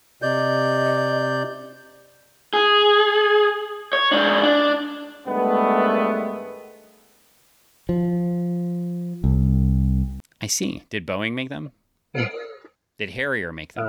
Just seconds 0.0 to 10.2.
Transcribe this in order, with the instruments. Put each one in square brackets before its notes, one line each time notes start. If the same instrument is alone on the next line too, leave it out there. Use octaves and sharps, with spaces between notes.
[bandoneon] C3 D5 G6 [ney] D#5
[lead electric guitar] G#4
C#5
G#2 D4
D4
[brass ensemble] G2 D#3 G#3 A3 B3
[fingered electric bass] F3
C2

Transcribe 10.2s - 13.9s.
I see. Did Boeing make them? Did Harrier make them?